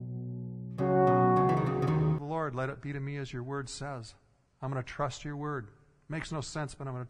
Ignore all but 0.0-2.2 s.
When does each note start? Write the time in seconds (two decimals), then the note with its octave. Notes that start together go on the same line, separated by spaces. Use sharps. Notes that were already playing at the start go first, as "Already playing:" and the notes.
Already playing: B1 B2
0.78 C#2 C#3 F#3 C#4 F#4
1.07 B1 B2
1.36 C#2 C#3
1.49 E3
1.57 D#3
1.66 C#2 C#3
1.82 C#3
1.87 D#2 D#3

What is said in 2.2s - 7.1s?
the Lord. Let it be to me as your word says. I'm going to trust your word. Makes no sense, but I'm going to